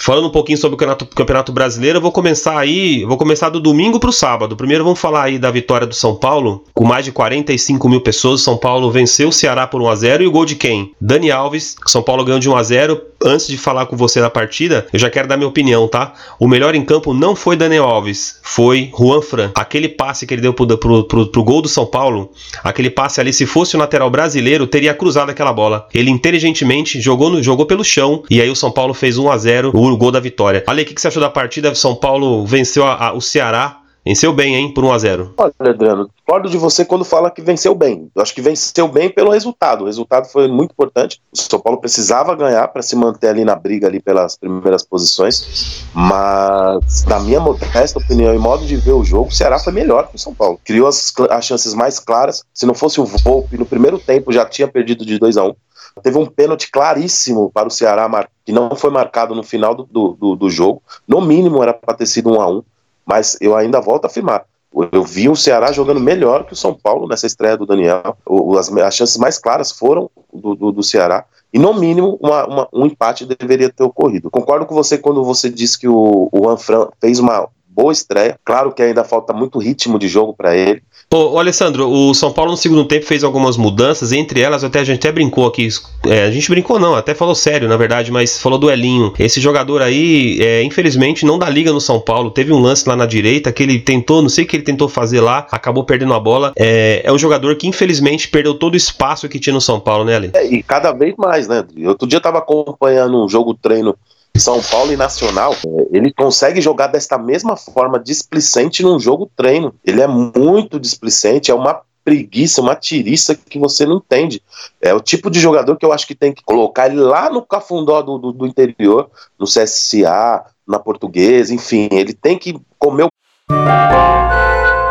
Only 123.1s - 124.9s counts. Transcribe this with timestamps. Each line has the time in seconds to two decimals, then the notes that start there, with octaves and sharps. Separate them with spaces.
123.50 D3 F#4 D#5 D6
123.66 F5 G5
123.90 A#1 F#4 C5 G#5 A5
124.29 A4 B4 F#6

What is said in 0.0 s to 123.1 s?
Falando um pouquinho sobre o Campeonato, Campeonato Brasileiro, eu vou começar aí. Vou começar do domingo para o sábado. Primeiro vamos falar aí da vitória do São Paulo, com mais de 45 mil pessoas. São Paulo venceu o Ceará por 1x0 e o gol de quem? Dani Alves. São Paulo ganhou de 1x0 antes de falar com você da partida, eu já quero dar minha opinião, tá? O melhor em campo não foi Daniel Alves, foi Juan Fran. Aquele passe que ele deu pro, pro, pro, pro gol do São Paulo, aquele passe ali, se fosse o lateral brasileiro, teria cruzado aquela bola. Ele inteligentemente jogou, no, jogou pelo chão e aí o São Paulo fez 1 a 0 o gol da vitória. Ale, o que, que você achou da partida? São Paulo venceu a, a, o Ceará Venceu bem, hein, por 1x0. Olha, Adriano, discordo de você quando fala que venceu bem. Eu acho que venceu bem pelo resultado. O resultado foi muito importante. O São Paulo precisava ganhar para se manter ali na briga ali pelas primeiras posições. Mas, na minha modesta opinião e modo de ver o jogo, o Ceará foi melhor que o São Paulo. Criou as, as chances mais claras. Se não fosse o Volpe, no primeiro tempo já tinha perdido de 2 a 1 Teve um pênalti claríssimo para o Ceará, que não foi marcado no final do, do, do jogo. No mínimo era para ter sido 1 a 1 mas eu ainda volto a afirmar. Eu vi o Ceará jogando melhor que o São Paulo nessa estreia do Daniel. As, as chances mais claras foram do, do, do Ceará. E no mínimo, uma, uma, um empate deveria ter ocorrido. Concordo com você quando você disse que o, o Anfran fez uma boa estreia. Claro que ainda falta muito ritmo de jogo para ele. Ô, ô, Alessandro, o São Paulo no segundo tempo fez algumas mudanças, entre elas até a gente até brincou aqui, é, a gente brincou não, até falou sério na verdade, mas falou do Elinho. Esse jogador aí, é, infelizmente, não dá liga no São Paulo. Teve um lance lá na direita que ele tentou, não sei o que ele tentou fazer lá, acabou perdendo a bola. É, é um jogador que infelizmente perdeu todo o espaço que tinha no São Paulo, né, Ali? É, e cada vez mais, né? Outro dia eu tava acompanhando um jogo treino são Paulo e Nacional, ele consegue jogar desta mesma forma displicente num jogo treino. Ele é muito displicente, é uma preguiça, uma tiriça que você não entende. É o tipo de jogador que eu acho que tem que colocar ele lá no cafundó do, do, do interior, no CSA, na portuguesa, enfim, ele tem que comer o